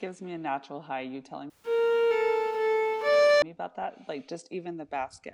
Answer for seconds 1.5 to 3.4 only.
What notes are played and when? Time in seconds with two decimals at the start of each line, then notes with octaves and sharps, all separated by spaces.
1.67 A#4
2.11 A4
2.57 A4
3.03 D5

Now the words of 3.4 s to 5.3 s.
me about that, like just even the basket